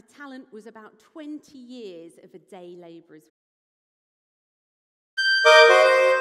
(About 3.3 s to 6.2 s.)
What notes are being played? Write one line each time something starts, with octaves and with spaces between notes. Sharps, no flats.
G6
A#4 D#5 D6 G6
F#4 C5 D#5
C5